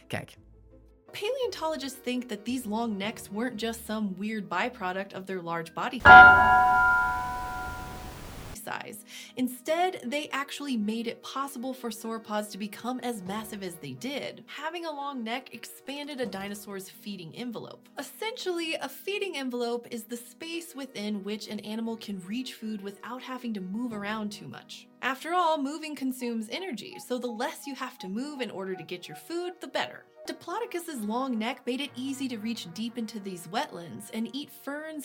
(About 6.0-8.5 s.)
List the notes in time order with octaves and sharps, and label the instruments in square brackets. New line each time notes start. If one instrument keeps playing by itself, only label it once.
[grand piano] F#5 A5 B5 F6 G#6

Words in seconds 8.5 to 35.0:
size. Instead, they actually made it possible for sauropods to become as massive as they did. Having a long neck expanded a dinosaur's feeding envelope. Essentially, a feeding envelope is the space within which an animal can reach food without having to move around too much. After all, moving consumes energy, so the less you have to move in order to get your food, the better. Diplodocus's long neck made it easy to reach deep into these wetlands and eat ferns